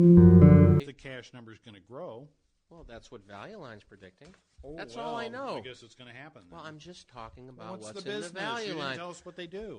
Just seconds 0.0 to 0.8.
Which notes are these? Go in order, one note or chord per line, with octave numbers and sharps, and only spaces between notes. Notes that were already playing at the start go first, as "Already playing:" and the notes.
Already playing: F3
F#2
D3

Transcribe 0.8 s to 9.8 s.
If the cash number is going to grow, well, that's what Value Line's predicting. oh, that's all I know. I guess it's going to happen. Well, then. I'm just talking about what's, what's, the in business? the value you didn't line. tell us what they do.